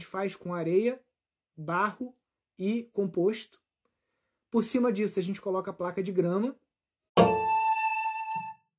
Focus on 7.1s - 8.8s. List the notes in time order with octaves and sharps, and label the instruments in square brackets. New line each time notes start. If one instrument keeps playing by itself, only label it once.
[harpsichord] F2 A2 A#3 [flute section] A5